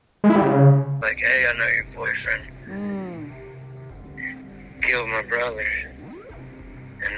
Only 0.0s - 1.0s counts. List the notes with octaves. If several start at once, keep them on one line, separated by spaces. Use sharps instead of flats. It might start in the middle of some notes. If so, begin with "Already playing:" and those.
G#3
E4
G3
C#3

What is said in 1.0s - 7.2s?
like, "Hey, I know your boyfriend." Mm. Killed my brother. And